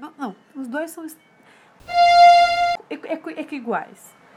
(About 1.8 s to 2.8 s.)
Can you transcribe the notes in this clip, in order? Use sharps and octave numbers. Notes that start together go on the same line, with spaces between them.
F5